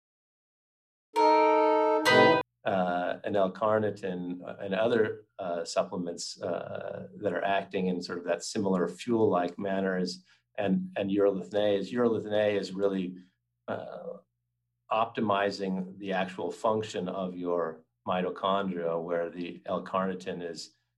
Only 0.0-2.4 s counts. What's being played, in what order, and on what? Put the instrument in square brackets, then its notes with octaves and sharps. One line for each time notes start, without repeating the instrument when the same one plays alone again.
[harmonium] D#4 A4 [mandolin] A#4
[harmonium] A2 C3 D#3 [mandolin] D#4 B4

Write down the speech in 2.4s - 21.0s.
uh, an L-carnitine uh, and other uh, supplements that are acting in sort of that similar fuel-like manner is and and urolithin A is urolithin A is really optimizing the actual function of your mitochondria, where the L-carnitine is